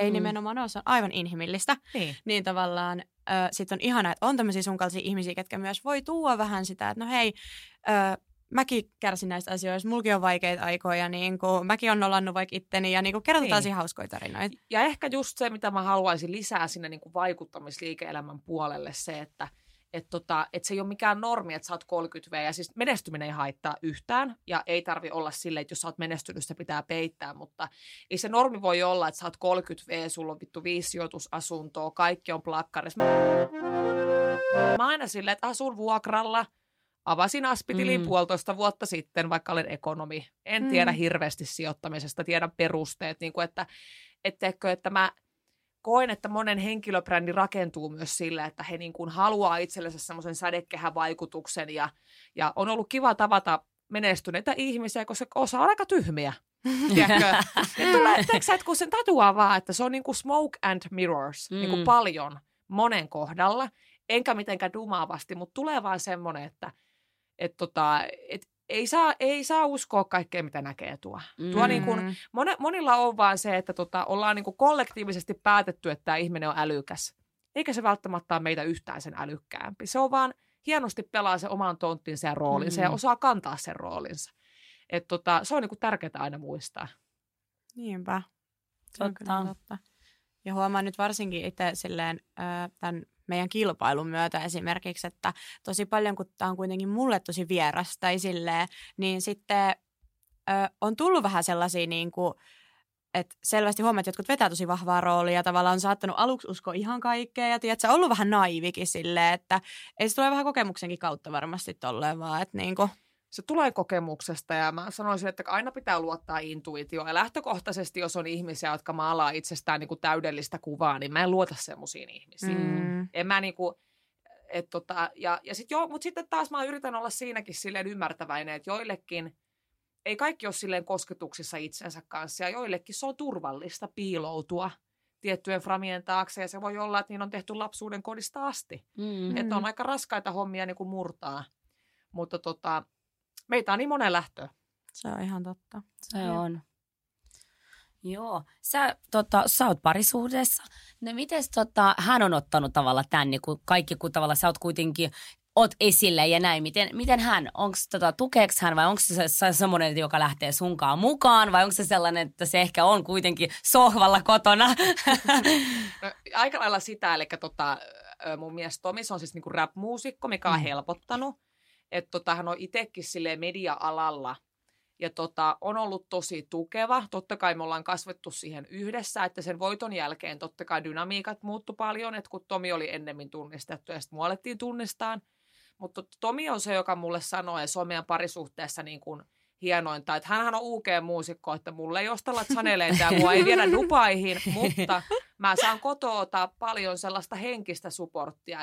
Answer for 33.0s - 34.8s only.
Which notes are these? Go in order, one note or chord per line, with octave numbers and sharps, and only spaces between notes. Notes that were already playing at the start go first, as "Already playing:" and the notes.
Already playing: C3 F3 C4 D#4
D#4
A#2 F3 C4 F4
F4
A#4
C5
C5
C3 G3 A#3